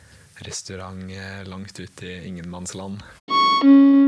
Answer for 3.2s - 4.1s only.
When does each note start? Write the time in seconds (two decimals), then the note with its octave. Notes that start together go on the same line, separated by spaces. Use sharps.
3.31 C#6
3.65 C#4